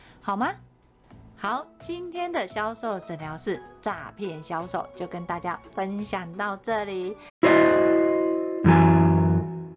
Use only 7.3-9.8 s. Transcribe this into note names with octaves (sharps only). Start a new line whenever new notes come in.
E4 F#4 C5 D5 D#5
F#2 E3 F#3 G#5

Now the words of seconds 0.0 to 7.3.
好吗？好，今天的销售诊疗室诈骗销售就跟大家分享到这里。